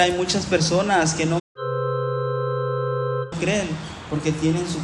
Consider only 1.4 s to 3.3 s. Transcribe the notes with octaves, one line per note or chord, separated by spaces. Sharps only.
C3 G#4 B4 C5 C6 E6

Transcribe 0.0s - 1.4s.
hay muchas personas que no